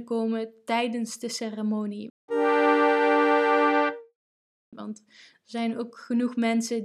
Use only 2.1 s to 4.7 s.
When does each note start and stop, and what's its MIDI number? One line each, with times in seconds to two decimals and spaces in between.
2.31 3.88 62
2.31 3.88 67
2.31 4.05 70